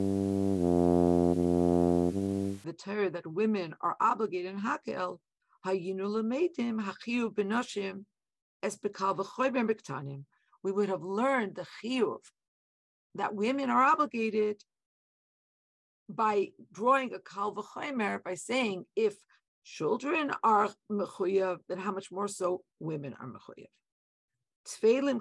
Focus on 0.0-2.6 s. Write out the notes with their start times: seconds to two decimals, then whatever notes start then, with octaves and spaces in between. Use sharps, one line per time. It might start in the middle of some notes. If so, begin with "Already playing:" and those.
Already playing: G2
0.59 F2
1.36 F2
2.12 G2